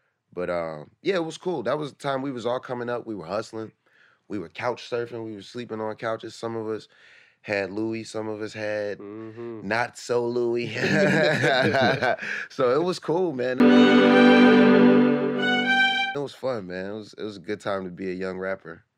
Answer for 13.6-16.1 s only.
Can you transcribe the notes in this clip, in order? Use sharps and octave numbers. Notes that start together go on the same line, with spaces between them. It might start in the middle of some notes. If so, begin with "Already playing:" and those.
Already playing: D3 G3 B3
F#5
G5
F#5
G5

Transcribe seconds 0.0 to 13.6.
But um, yeah, it was cool. That was the time we was all coming up. We were hustling. We were couch surfing. We were sleeping on couches. Some of us had Louis. Some of us had not so Louis. so it was cool, man.